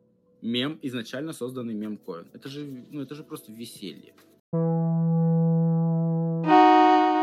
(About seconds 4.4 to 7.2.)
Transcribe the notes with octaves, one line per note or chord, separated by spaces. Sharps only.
E3
D#4 F#4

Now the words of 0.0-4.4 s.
Мем, изначально созданный мем-коин. Это же, ну, это же просто веселье,